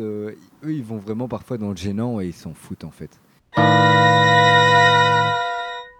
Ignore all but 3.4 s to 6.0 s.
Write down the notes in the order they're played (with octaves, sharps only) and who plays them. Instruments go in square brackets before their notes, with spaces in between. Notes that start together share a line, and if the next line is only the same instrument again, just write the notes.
[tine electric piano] A2 D#3 D5 [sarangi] B4 [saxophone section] F5 [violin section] A#6 B6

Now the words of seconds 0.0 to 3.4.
eux, ils vont vraiment parfois dans le gênant et ils s'en foutent en fait.